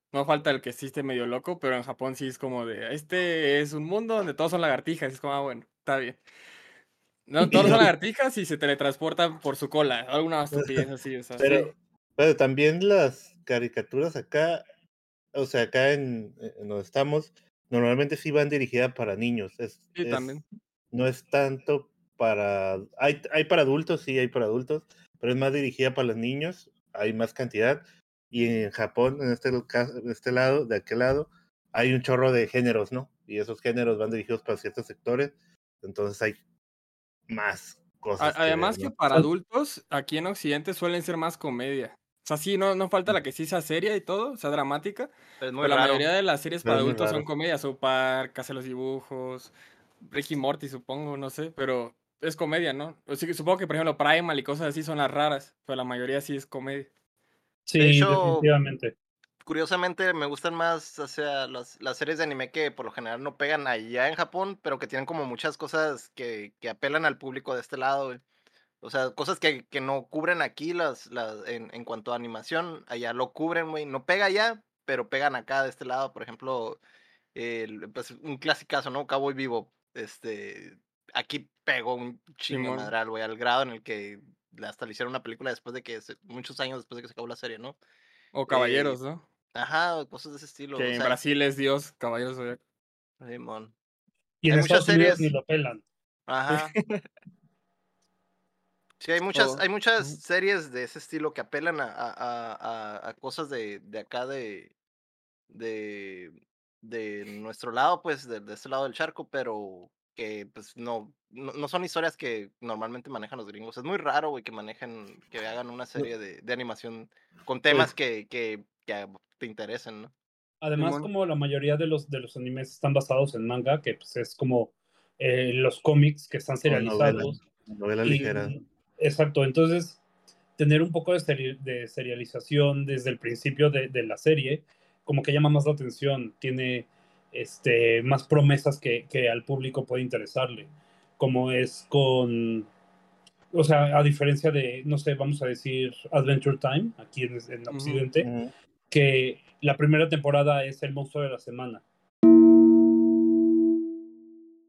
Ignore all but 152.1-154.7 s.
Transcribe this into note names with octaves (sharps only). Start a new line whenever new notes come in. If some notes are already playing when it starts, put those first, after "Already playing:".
A#3 E4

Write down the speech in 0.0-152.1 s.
No falta el que existe medio loco, pero en Japón sí es como de, este es un mundo donde todos son lagartijas. es como, ah, bueno, está bien. No, todos son lagartijas y se teletransportan por su cola. Alguna estupidez así. O sea, pero, pero también las caricaturas acá, o sea, acá en, donde estamos, normalmente sí van dirigidas para niños. sí, también. No es tanto para. Hay, hay para adultos, sí, hay para adultos, pero es más dirigida para los niños, hay más cantidad. Y en Japón, en este, en este lado, de aquel lado, hay un chorro de géneros, ¿no? Y esos géneros van dirigidos para ciertos sectores, entonces hay más cosas. Además que, para adultos, aquí en Occidente suelen ser más comedia. O sea, sí, no, no falta la que sí sea seria y todo, sea, dramática. Pero, la mayoría de las series para adultos son comedias. o para Casa los Dibujos, Ricky Morty, supongo, no sé, pero es comedia, ¿no? supongo que, por ejemplo, Primal y cosas así son las raras, pero la mayoría sí es comedia. Sí, definitivamente. curiosamente me gustan más, o sea, las, las series de anime que por lo general no pegan allá en Japón, pero que tienen como muchas cosas que, que apelan al público de este lado, güey. O sea, cosas que, que no cubren aquí las, las, en, en cuanto a animación, allá lo cubren, güey. No pega allá, pero pegan acá de este lado. Por ejemplo, el, pues, un clasicazo, ¿no? Cowboy Vivo. Este, aquí pegó un chingo Simón. madral, güey, al grado en el que hasta le hicieron una película después de que, se- muchos años después de que se acabó la serie, ¿no? O caballeros, ¿no? Ajá, cosas de ese estilo. Que o en sea, Brasil es Dios, caballeros. Simón. Y en Hay muchas Unidos series- ni lo pelan. Ajá. Sí, hay muchas, hay muchas series de ese estilo que apelan a, a, a- a- a cosas de, de acá de, de, de nuestro lado, pues, de, de este lado del charco, pero que pues no, no, no son historias que normalmente manejan los gringos. Es muy raro, güey, que manejen, que hagan una serie de, de animación con temas que, que, te interesen, ¿no? Además, como la mayoría de los, de los animes están basados en manga, que pues, es como eh, los cómics que están novela, serializados. novela y- ligera. Exacto, entonces tener un poco de, seri- de serialización desde el principio de, de la serie, como que llama más la atención, tiene este, más promesas que, que al público puede interesarle, como es con, o sea, a diferencia de, no sé, vamos a decir Adventure Time, aquí en, en. Occidente, que la primera temporada es el monstruo de la semana.